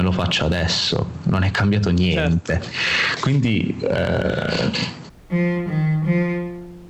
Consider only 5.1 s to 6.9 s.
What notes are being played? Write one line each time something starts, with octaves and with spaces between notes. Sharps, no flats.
F3
D#3
F3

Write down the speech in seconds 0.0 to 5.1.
lo faccio adesso, non è cambiato niente. Certo. Quindi eh,